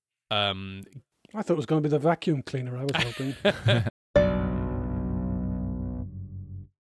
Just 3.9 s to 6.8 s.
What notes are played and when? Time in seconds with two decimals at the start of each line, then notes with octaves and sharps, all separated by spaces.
4.16 F#1 B1 G2 F#3 D5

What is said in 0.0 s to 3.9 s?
um, I thought it was going to be the vacuum cleaner. I was hoping.